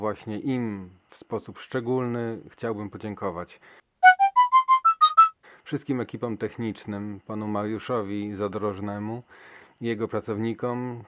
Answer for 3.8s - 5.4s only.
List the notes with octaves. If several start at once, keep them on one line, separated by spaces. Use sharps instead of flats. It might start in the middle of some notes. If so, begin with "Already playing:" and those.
F#5
G5
B5
C6
C6
E6
D#6
E6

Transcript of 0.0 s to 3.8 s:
właśnie im w sposób szczególny chciałbym podziękować.